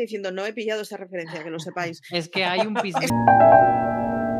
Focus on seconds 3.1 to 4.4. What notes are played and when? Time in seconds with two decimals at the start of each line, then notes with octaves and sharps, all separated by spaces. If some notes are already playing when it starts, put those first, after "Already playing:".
Already playing: A#2 G#5 A#5
3.28 G5
3.40 E5
3.52 G5